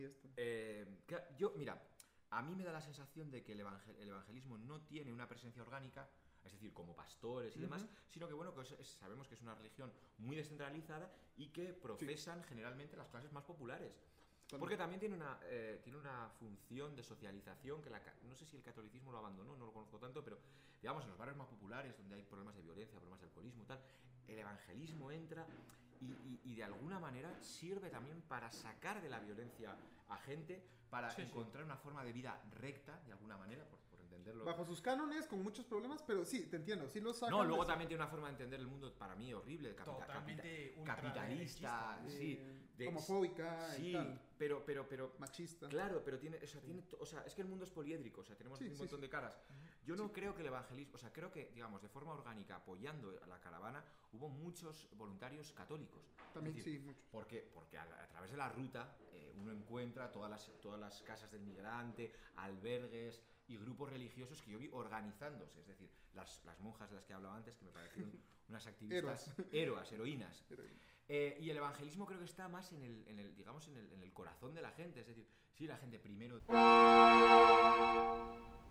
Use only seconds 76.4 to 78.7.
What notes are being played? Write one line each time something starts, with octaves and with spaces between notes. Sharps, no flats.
A#3 F4 A#4 G5 C#6 E6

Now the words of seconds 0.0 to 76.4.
esto. Eh, yo, mira, a mí me da la sensación de que el, evangel- el evangelismo no tiene una presencia orgánica, es decir, como pastores y demás, sino que bueno, que es- es- sabemos que es una religión muy descentralizada y que profesan generalmente las clases más populares. Porque también tiene una, eh, tiene una función de socialización que la, no sé si el catolicismo lo abandonó, no lo conozco tanto, pero digamos en los barrios más populares donde hay problemas de violencia, problemas de alcoholismo, tal, el evangelismo entra y, y- y de alguna manera sirve también para sacar de la violencia a gente, para Sí, sí. encontrar una forma de vida recta, de alguna manera, por, por entenderlo. Bajo sus cánones, con muchos problemas, pero sí, te entiendo, sí lo sacan. No, luego también tiene una forma de entender el mundo para mí horrible, capita- Totalmente capita- capitalista, sí, eh, de- homofóbica y sí, tal. pero, pero, pero machista. Claro, pero tiene, o sea, tiene, o sea, es que el mundo es poliédrico, o sea, tenemos Sí, un montón de caras. Yo no creo que el evangelismo, o sea, creo que, digamos, de forma orgánica, apoyando a la caravana, hubo muchos voluntarios católicos. También decir, sí, mucho. Porque, porque a, a través de la ruta eh, uno encuentra todas las, todas las casas del migrante, albergues y grupos religiosos que yo vi organizándose. Es decir, las, las monjas de las que hablaba antes, que me parecieron unas activistas héroas, heroínas. Pero- Eh, y el evangelismo creo que está más en el, en el digamos, en el, en el corazón de la gente. Es decir, sí, la gente primero